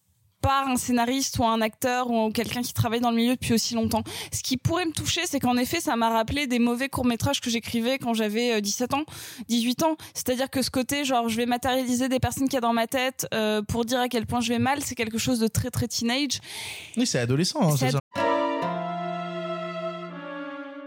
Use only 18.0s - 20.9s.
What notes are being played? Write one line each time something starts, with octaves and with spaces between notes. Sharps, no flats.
C#4 E4 A#4 D5 A#5 B5
F3 F4 C5 E5
C#4 D4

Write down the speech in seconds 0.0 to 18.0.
par un scénariste ou un acteur ou quelqu'un qui travaille dans le milieu depuis aussi longtemps. Ce qui pourrait me toucher, c'est qu'en effet, ça m'a rappelé des mauvais courts-métrages que j'écrivais quand j'avais euh, 17 ans, 18 ans. C'est-à-dire que ce côté, genre, je vais matérialiser des personnes qu'il y a dans ma tête euh, pour dire à quel point je vais mal, c'est quelque chose de très très teenage. Oui, c'est adolescent, hein, C'est c'est ça.